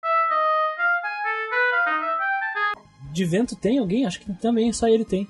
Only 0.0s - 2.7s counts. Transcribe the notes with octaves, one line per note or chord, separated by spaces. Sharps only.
E5
D#5
F5
G#5
A4
B4
F5
D#4
E5
G5
A5
G#4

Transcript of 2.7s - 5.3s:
De vento tem alguém? Acho que também só ele tem.